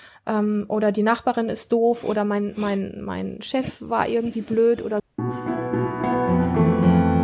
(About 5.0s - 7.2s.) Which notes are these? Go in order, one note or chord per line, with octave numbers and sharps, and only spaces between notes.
B2
B3 E4
B2
B3 E4
F2
E3 A3
F2